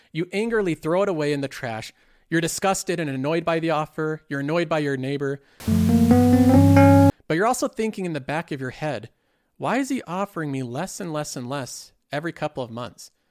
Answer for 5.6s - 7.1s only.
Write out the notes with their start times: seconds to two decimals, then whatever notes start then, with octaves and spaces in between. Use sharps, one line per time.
5.67 F#2 D3 F3 A3
5.89 A#3
6.11 G2 E3 B3
6.33 C4
6.49 C4
6.54 G2 E3 C#4
6.76 C#4